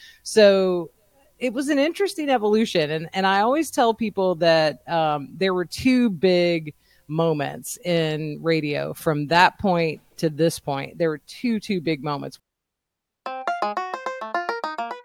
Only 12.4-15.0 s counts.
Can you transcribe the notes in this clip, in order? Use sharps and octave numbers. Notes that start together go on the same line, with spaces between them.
C4
F5
G#3
F#4
C5
C5
A3
F4
A#4
D#4
A#3
B4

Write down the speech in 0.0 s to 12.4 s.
So it was an interesting evolution, and and I always tell people that um, there were two big moments in radio from that point to this point. There were two two big moments.